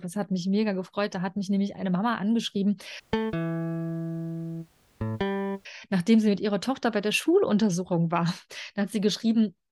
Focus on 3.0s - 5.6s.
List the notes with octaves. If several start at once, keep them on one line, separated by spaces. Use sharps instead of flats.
A3
E3
A2
G3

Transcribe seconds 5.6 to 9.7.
nachdem sie mit ihrer Tochter bei der Schuluntersuchung war. Da hat sie geschrieben,